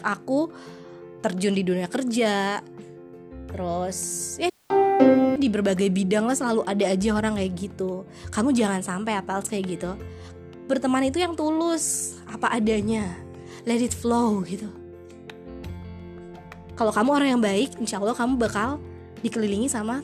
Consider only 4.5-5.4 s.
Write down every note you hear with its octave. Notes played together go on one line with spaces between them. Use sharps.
G4
C4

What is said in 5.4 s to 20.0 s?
di berbagai bidang lah selalu ada aja orang kayak gitu. Kamu jangan sampai apal kayak gitu. Berteman itu yang tulus apa adanya. Let it flow gitu. Kalau kamu orang yang baik insya Allah kamu bakal dikelilingi sama